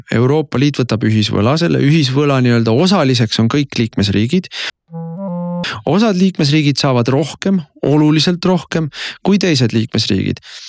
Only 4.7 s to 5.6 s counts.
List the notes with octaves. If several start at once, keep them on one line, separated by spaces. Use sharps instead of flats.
E3
G3
F3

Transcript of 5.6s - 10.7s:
osad liikmesriigid saavad rohkem, oluliselt rohkem kui teised liikmesriigid.